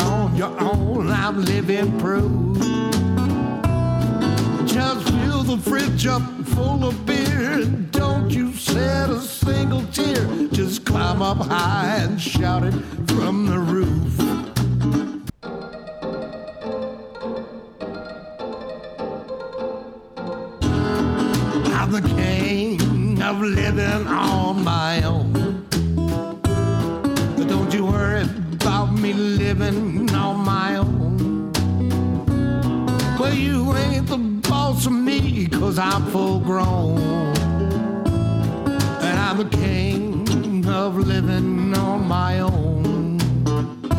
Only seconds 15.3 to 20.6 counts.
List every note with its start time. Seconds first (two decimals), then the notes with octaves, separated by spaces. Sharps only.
15.43 D#2 D#3 G3 A#3 F5
15.62 F5
15.73 D#5
15.87 D#5
16.02 D2 C3 D#3 A3 C4 D5
16.13 F5
16.22 D#5
16.33 D#5
16.48 D#5
16.61 A2 A3 C4 D5
16.72 C5
16.82 D5
17.15 A#4
17.21 C2 A#2 A3 C5
17.37 D5
17.81 G2 D#3 A#3 D#5
17.95 F5
18.05 F5
18.09 D#5
18.39 A#2 A3 C4 D5
18.53 C5
18.61 D5
18.70 D#5
18.84 D5
18.99 G2 D#3 A3 C4 D5
19.29 C5
19.40 A#4
19.53 C5
19.58 A#2 A3 C4
20.17 A2 F3 C4 A#4
20.27 C5
20.32 A#4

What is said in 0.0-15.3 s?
on your own. I'm living proof. Just fill the fridge up full of beer and don't you shed a single tear. Just climb up high and shout it from the roof.